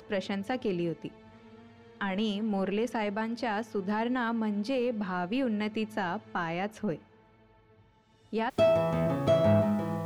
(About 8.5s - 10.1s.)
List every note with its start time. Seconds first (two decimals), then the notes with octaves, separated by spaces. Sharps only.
8.58 E2 E5
8.75 E3
8.93 E2
9.10 C#3
9.27 E3 E5
9.44 G#2
9.62 G#2
9.79 E3